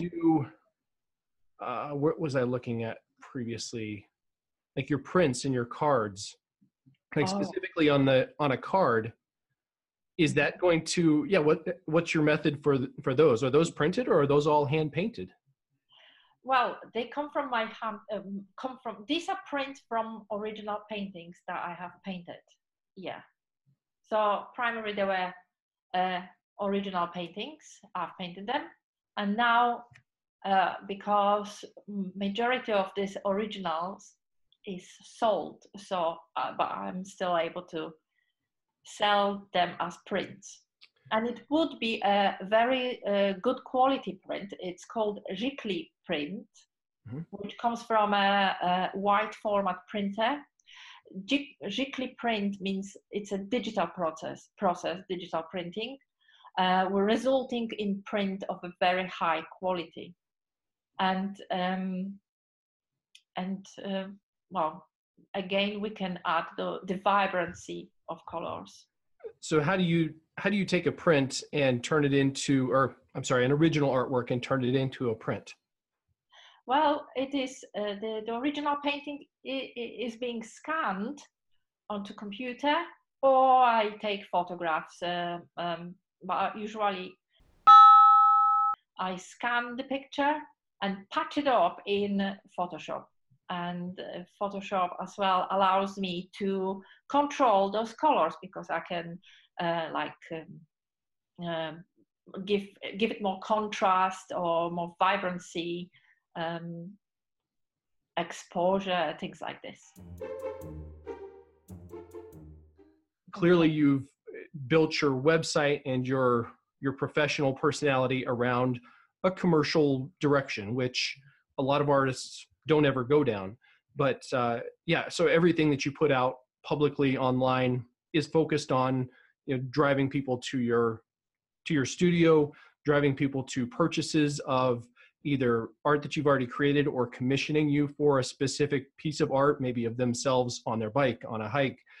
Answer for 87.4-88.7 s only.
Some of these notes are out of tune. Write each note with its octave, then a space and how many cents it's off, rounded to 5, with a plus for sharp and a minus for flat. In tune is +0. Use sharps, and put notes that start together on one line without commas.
G#5 -25 E6 -25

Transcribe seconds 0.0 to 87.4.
do uh, what was I looking at previously? Like your prints and your cards, like oh. specifically on the on a card. Is that going to yeah? What what's your method for for those? Are those printed or are those all hand painted? Well, they come from my hand. Um, come from these are prints from original paintings that I have painted. Yeah. So primarily they were uh, original paintings. I've painted them, and now uh, because majority of these originals is sold, so uh, but I'm still able to sell them as prints. And it would be a very uh, good quality print. It's called Giclée print, mm-hmm. which comes from a, a wide format printer Giclée print means it's a digital process, process digital printing, uh, resulting in print of a very high quality. And, um, and uh, well, again, we can add the, the vibrancy of colors. So how do you how do you take a print and turn it into, or I'm sorry, an original artwork and turn it into a print? Well, it is uh, the, the original painting is being scanned onto computer, or I take photographs. Uh, um, but usually,